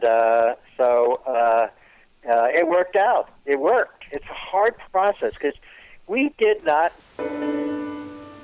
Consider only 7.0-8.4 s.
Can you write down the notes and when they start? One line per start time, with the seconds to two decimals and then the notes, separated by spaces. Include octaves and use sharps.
7.19 D4 A4 B4
7.42 D4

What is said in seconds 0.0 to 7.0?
uh, so uh, uh, it worked out. It worked. It's a hard process because we did not